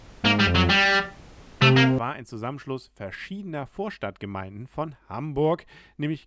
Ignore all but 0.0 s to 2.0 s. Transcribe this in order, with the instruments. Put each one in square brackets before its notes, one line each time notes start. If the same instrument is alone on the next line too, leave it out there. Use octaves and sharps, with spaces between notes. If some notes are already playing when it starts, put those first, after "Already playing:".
[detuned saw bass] G#2 [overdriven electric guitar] A#3
[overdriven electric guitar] G3
[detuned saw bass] F2
[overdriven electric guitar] F#3
G3
[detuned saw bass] C3 [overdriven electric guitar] A3
[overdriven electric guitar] A#3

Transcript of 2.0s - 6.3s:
war ein Zusammenschluss verschiedener Vorstadtgemeinden von Hamburg, nämlich